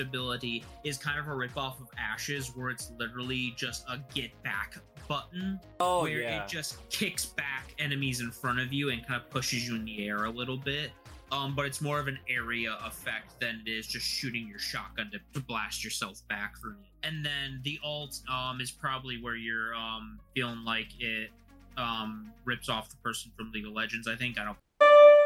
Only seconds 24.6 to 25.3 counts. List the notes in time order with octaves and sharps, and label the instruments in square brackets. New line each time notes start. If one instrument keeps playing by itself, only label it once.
[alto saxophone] D5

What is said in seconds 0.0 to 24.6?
ability is kind of a ripoff of Ashe's, where it's literally just a get back button, Oh where yeah. it just kicks back enemies in front of you and kind of pushes you in the air a little bit. Um, but it's more of an area effect than it is just shooting your shotgun to, to blast yourself back from you. And then the alt um, is probably where you're um, feeling like it um rips off the person from League of Legends. I think I don't